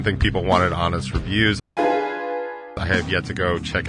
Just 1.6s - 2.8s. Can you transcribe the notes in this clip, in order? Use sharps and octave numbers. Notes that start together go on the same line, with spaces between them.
D4 F4 G#4 B4 F5 G#5